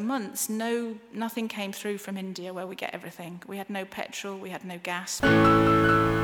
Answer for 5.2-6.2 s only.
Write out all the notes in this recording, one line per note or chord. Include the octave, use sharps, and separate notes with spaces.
A2 E3 A3 C#4 F#6
E6
E6
F#6
E6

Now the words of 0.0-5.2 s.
months. No, nothing came through from India where we get everything. We had no petrol, we had no gas